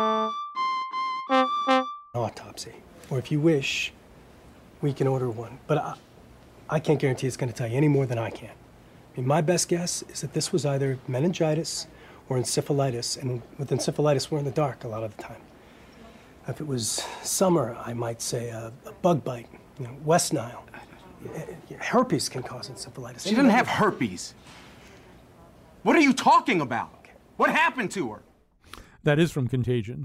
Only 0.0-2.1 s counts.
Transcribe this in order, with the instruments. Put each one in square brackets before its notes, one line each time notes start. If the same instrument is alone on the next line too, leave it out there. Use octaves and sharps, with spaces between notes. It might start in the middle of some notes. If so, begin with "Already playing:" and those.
Already playing: [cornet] A3 [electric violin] D6
[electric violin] C6
C6
[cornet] C4 [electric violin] D6
[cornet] C4